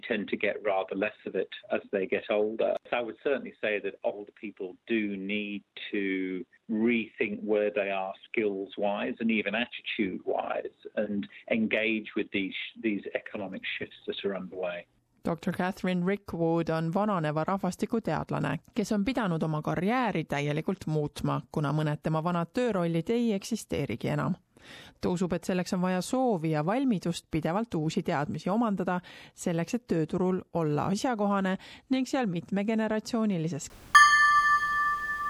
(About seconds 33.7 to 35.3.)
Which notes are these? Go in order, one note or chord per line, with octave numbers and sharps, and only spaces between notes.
D6 A6